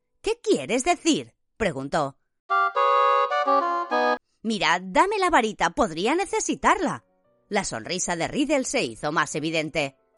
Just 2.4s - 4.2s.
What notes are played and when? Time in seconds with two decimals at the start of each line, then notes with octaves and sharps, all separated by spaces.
2.50 G4 F5
2.76 G#4 B4 C#5
3.31 D5 F#5
3.46 C#4 G4
3.61 F4
3.91 B3 D#4 G#5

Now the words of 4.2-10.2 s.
Mira, dame la varita, podría necesitarla. La sonrisa de Riddle se hizo más evidente.